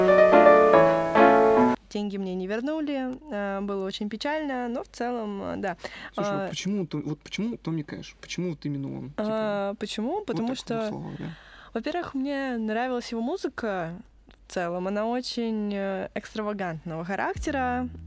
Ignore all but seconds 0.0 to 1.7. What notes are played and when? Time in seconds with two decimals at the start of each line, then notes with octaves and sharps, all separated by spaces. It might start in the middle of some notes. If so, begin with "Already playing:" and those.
Already playing: F#3 D#5
0.08 D5
0.18 D#5
0.32 A3 D4 F4
0.46 D5
0.73 E3 C#5
1.15 A3 C#4 F4
1.57 B2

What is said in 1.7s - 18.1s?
деньги мне не вернули, э, было очень печально, но в целом, э, да. Слушай, А, вот почему, то- вот почему Томми Кэш? Почему вот именно он? Типа, А, почему? вот Потому так, что... словах, да. Во-первых, мне нравилась его музыка в целом. Она очень э, экстравагантного характера.